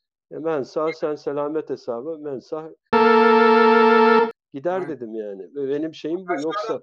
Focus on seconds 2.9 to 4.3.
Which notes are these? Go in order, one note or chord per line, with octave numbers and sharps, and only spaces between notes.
A#3 A4